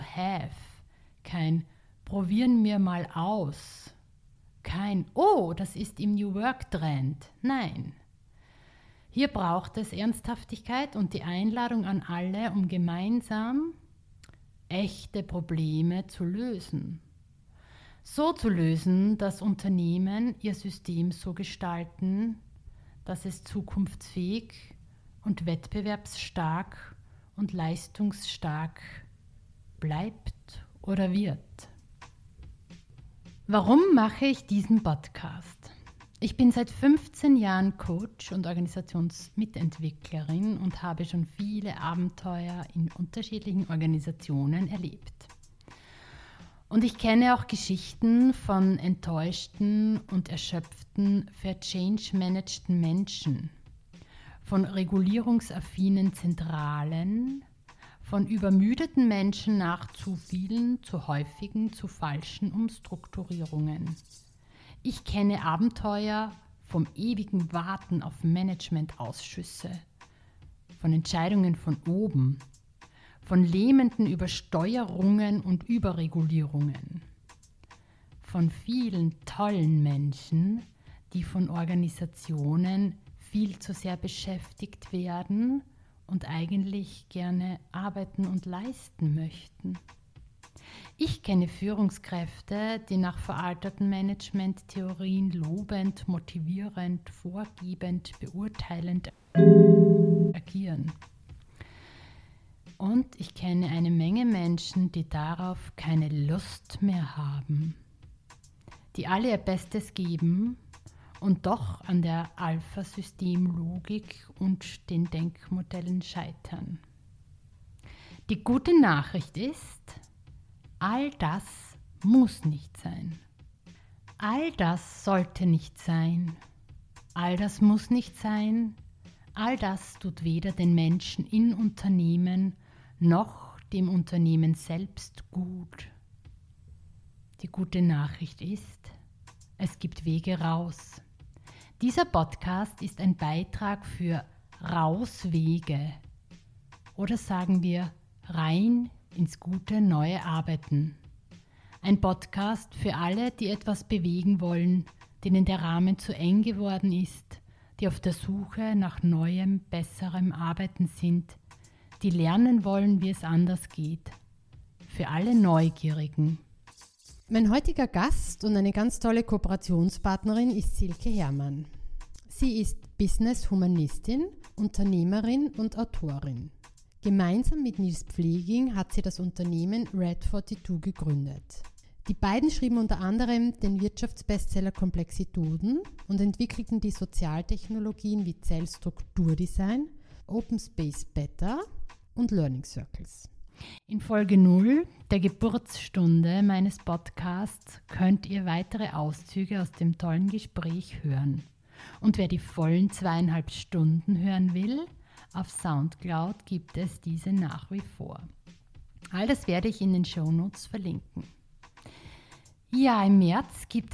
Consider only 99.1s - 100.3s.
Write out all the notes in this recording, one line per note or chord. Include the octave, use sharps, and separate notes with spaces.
E3 F3 G#3 C4 G4 G#4